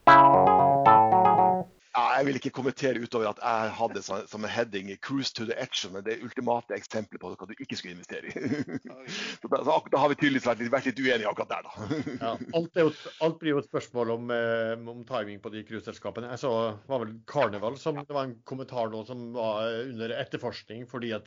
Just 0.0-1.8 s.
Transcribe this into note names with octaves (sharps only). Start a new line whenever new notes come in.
C#3 E4
F#2
G#4
C#3
A2 A4
F#3
G#4
F#3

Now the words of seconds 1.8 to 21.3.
Ja, jeg vil ikke kommentere utover at jeg hadde som en heading 'cruise to the action'. Men det ultimate eksempelet på hva du ikke skulle investere i. så da, så da, har vi tydeligvis vært, vært litt uenige akkurat der, da. ja, alt, jo, alt, blir jo et spørsmål om, eh, om timing på de cruiseselskapene. Jeg så var vel Carnival som det var en kommentar nå som var under etterforskning fordi at